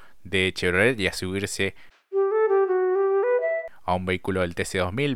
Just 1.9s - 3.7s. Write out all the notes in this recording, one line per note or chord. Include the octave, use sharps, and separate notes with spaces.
G4
A4
G4
F#4
G4
B4
E5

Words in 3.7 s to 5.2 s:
a un vehículo del TC2000.